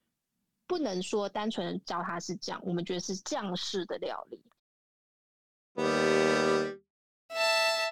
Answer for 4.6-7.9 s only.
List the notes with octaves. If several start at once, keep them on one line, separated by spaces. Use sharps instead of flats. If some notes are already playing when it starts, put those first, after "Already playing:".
D#2 G3 B3
E5 A5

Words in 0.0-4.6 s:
不能说单纯教它是酱，我们觉得是酱式的料理。